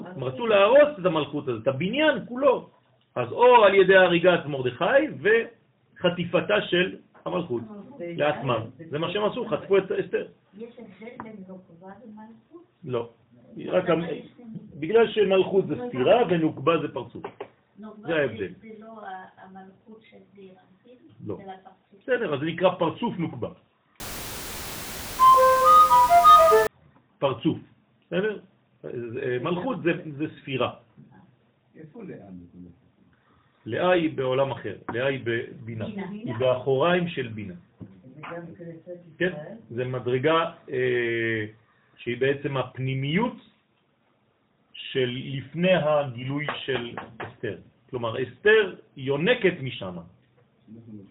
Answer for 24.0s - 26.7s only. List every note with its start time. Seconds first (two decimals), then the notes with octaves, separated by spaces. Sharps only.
25.20 C6
25.37 C5
25.64 D#6
25.90 B5
26.09 F5
26.24 D#6
26.38 E5
26.51 A4